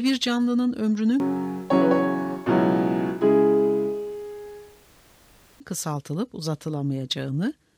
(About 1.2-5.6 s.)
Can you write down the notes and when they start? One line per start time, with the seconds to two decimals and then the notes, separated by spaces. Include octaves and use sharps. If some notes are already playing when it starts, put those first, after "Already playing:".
Already playing: F#2 C#3 F#3 C#4
1.70 E2 C#3 F#3 C#4 E4 C#5
1.80 B4
1.91 C#5
2.46 C#2 B2 F#3 C#4 E4
3.21 C#3 G#3 E4 G#4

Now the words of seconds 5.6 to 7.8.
kısaltılıp uzatılamayacağını